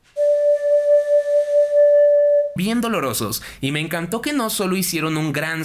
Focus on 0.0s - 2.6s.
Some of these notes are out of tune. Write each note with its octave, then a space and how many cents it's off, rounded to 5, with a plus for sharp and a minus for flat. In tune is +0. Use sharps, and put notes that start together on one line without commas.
D5 -10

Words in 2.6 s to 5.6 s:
bien dolorosos y me encantó que no solo hicieron un gran